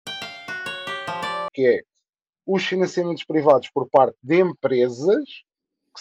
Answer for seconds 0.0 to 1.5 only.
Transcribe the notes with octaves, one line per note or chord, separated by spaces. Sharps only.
G5
F5
F#4
C#5
G4
F3
D5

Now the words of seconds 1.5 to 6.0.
que é os financiamentos privados por parte de empresas, que